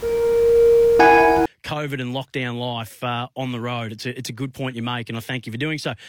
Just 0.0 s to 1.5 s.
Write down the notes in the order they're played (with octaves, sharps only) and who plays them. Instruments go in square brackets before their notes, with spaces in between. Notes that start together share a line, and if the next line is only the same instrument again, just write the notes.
[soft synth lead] A#4
[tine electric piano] E4 F#5 G#5